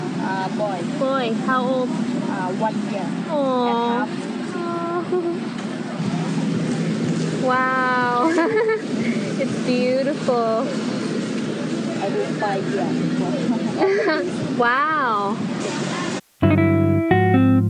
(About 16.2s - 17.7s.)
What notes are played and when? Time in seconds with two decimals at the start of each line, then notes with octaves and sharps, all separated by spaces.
16.42 G2 D3 F#3 E4
16.50 D#4
16.58 E4
17.11 G#2 F3 F#4
17.34 C4